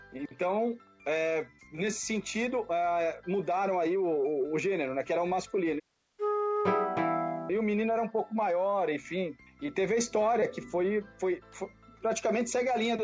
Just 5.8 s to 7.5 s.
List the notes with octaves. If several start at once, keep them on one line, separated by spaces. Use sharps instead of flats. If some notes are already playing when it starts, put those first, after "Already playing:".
G#4
G3 B3 E4
E3 E4 F5